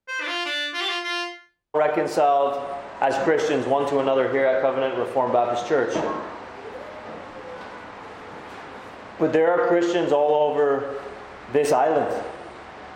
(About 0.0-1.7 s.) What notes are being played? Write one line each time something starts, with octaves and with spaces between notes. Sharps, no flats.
C5
D4
F4
D4
F4
G4
F4
F4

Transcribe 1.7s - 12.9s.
reconciled as Christians one to another here at Covenant Reformed Baptist Church. But there are Christians all over this island.